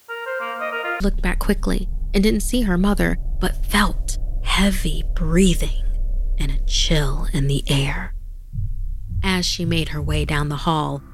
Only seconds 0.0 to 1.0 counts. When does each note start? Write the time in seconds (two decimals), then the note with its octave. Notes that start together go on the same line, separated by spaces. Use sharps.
0.09 A#4
0.26 C5
0.40 A#3
0.60 D#5
0.72 A#4
0.84 F4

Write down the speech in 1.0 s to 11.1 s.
looked back quickly and didn't see her mother, but felt heavy breathing and a chill in the air. As she made her way down the hall,